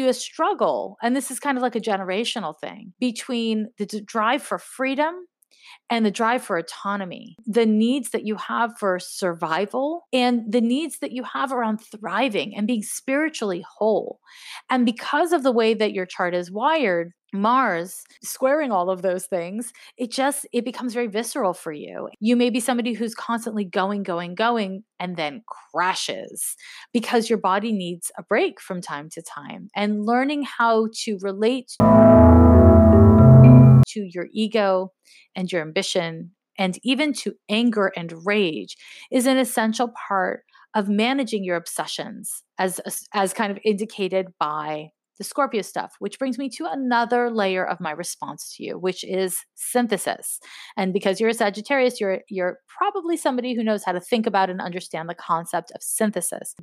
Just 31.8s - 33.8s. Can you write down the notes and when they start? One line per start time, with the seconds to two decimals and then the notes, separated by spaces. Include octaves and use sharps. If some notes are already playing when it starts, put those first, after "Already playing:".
Already playing: B1 A2 E3
32.15 E2
32.54 F#2
32.93 G2
33.19 C3
33.44 B3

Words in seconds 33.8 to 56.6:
to your ego and your ambition and even to anger and rage is an essential part of managing your obsessions as as kind of indicated by the Scorpio stuff, which brings me to another layer of my response to you, which is synthesis. And because you're a Sagittarius, you're you're probably somebody who knows how to think about and understand the concept of synthesis.